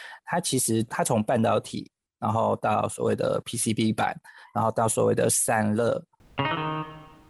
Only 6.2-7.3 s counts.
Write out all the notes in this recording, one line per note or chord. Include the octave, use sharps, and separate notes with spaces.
C#3
D#4
E3
D#3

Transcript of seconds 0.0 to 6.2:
它其实它从半导体，然后到所谓的 PCB 板，然后到所谓的散热。